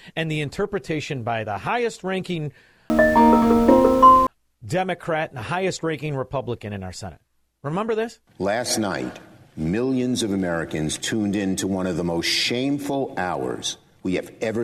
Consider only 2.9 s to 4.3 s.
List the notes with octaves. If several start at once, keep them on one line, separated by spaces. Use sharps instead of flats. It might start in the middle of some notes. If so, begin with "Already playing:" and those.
Already playing: A#3 D#4 A#4
D#5
A#3 D#4 A#5
A#4
A#3
A#4
C4 F4
A#4
C6